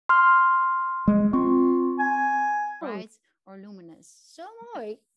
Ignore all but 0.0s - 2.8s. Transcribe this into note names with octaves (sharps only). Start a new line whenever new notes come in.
C6 F6
G#3
C4 F4 C#6
G#5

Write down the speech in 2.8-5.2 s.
bright or luminous. Zo mooi.